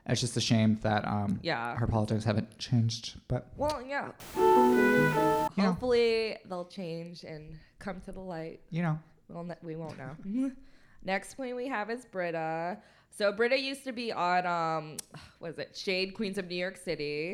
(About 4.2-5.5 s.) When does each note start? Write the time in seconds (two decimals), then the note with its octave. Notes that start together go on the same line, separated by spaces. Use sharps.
4.36 F#4 A4
4.56 B3
4.76 G#3 B4
4.97 D#3
5.16 D#4 A4